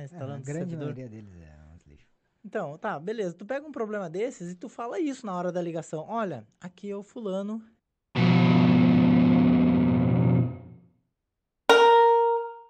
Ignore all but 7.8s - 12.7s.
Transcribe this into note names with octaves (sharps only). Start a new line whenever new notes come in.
F2 B2
A#4